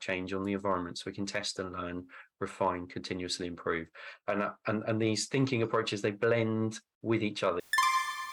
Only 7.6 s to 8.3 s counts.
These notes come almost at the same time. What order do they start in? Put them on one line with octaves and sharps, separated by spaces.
A6 C6 D6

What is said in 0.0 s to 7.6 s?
change on the environment so we can test and learn, refine, continuously improve. And, uh, and, and these thinking approaches, they blend with each other.